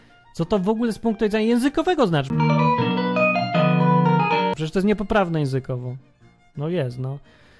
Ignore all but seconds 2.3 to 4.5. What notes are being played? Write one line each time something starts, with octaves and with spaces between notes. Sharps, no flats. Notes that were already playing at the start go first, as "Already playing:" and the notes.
Already playing: D#2 D#3 A#3
A#4
D5
B4
B2 F#3 D4 A#4
A#4
B4
D#5
F5
D3 F3 B3 D4 D#5
B4
A#4
G#4
F#3 D4 A#4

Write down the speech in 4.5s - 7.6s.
Przecież to jest niepoprawne językowo. No jest, no.